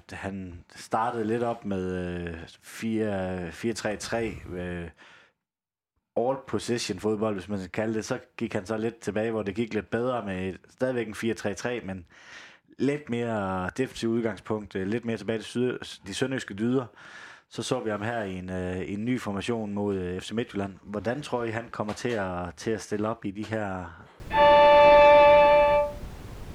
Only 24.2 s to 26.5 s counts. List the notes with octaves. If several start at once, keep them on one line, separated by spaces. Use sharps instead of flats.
D5 A5